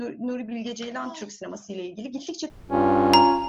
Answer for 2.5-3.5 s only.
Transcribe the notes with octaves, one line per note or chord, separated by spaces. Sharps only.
G2 C#4 F4
A#5